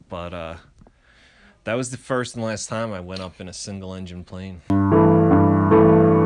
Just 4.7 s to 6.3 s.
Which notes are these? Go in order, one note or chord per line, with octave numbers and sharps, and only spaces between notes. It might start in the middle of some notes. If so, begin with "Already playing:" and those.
Already playing: G2
E3 A3
G2
E3 A3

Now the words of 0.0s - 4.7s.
But uh, that was the first and last time I went up in a single engine plane.